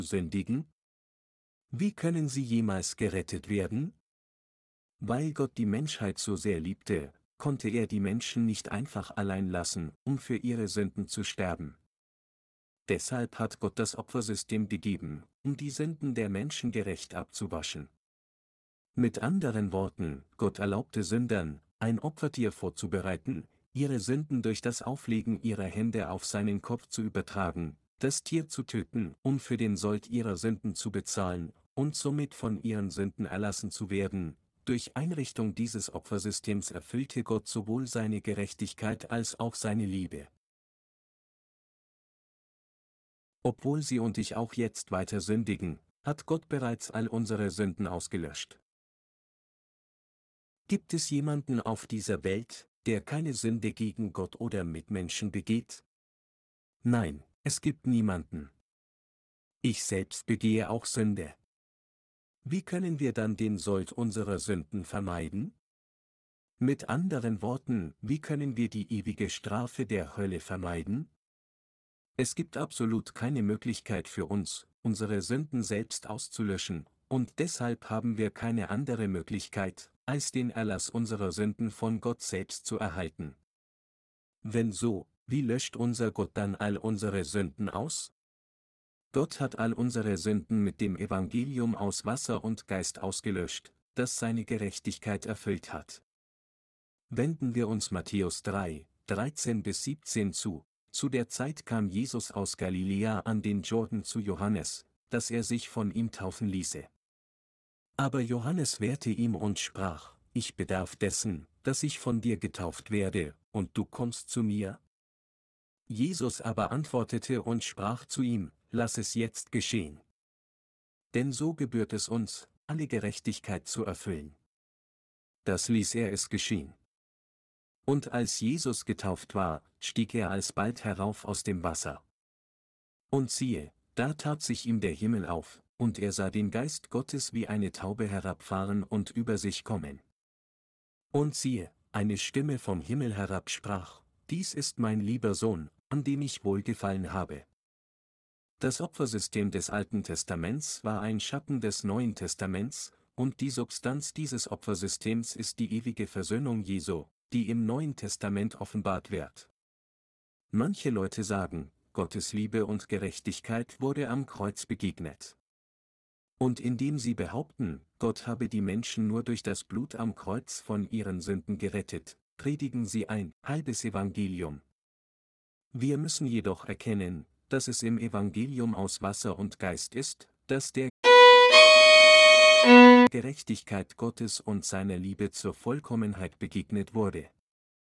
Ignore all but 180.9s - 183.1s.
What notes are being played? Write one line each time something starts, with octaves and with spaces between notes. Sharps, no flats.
B4
D#5 C#6
B3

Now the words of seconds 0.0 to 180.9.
sündigen? Wie können sie jemals gerettet werden? Weil Gott die Menschheit so sehr liebte, konnte er die Menschen nicht einfach allein lassen, um für ihre Sünden zu sterben. Deshalb hat Gott das Opfersystem gegeben, um die Sünden der Menschen gerecht abzuwaschen. Mit anderen Worten, Gott erlaubte Sündern, ein Opfertier vorzubereiten, ihre Sünden durch das Auflegen ihrer Hände auf seinen Kopf zu übertragen, das Tier zu töten, um für den Sold ihrer Sünden zu bezahlen, und somit von ihren Sünden erlassen zu werden. Durch Einrichtung dieses Opfersystems erfüllte Gott sowohl seine Gerechtigkeit als auch seine Liebe. Obwohl sie und ich auch jetzt weiter sündigen, hat Gott bereits all unsere Sünden ausgelöscht. Gibt es jemanden auf dieser Welt, der keine Sünde gegen Gott oder Mitmenschen begeht? Nein, es gibt niemanden. Ich selbst begehe auch Sünde. Wie können wir dann den Sold unserer Sünden vermeiden? Mit anderen Worten, wie können wir die ewige Strafe der Hölle vermeiden? Es gibt absolut keine Möglichkeit für uns, unsere Sünden selbst auszulöschen, und deshalb haben wir keine andere Möglichkeit, als den Erlass unserer Sünden von Gott selbst zu erhalten. Wenn so, wie löscht unser Gott dann all unsere Sünden aus? Gott hat all unsere Sünden mit dem Evangelium aus Wasser und Geist ausgelöscht, das seine Gerechtigkeit erfüllt hat. Wenden wir uns Matthäus 3, 13 bis 17 zu. Zu der Zeit kam Jesus aus Galiläa an den Jordan zu Johannes, dass er sich von ihm taufen ließe. Aber Johannes wehrte ihm und sprach, ich bedarf dessen, dass ich von dir getauft werde, und du kommst zu mir? Jesus aber antwortete und sprach zu ihm, lass es jetzt geschehen. Denn so gebührt es uns, alle Gerechtigkeit zu erfüllen. Das ließ er es geschehen. Und als Jesus getauft war, stieg er alsbald herauf aus dem Wasser. Und siehe, da tat sich ihm der Himmel auf, und er sah den Geist Gottes wie eine Taube herabfahren und über sich kommen. Und siehe, eine Stimme vom Himmel herab sprach, Dies ist mein lieber Sohn, an dem ich wohlgefallen habe. Das Opfersystem des Alten Testaments war ein Schatten des Neuen Testaments, und die Substanz dieses Opfersystems ist die ewige Versöhnung Jesu, die im Neuen Testament offenbart wird. Manche Leute sagen, Gottes Liebe und Gerechtigkeit wurde am Kreuz begegnet. Und indem sie behaupten, Gott habe die Menschen nur durch das Blut am Kreuz von ihren Sünden gerettet, predigen sie ein halbes Evangelium. Wir müssen jedoch erkennen, dass es im Evangelium aus Wasser und Geist ist, dass der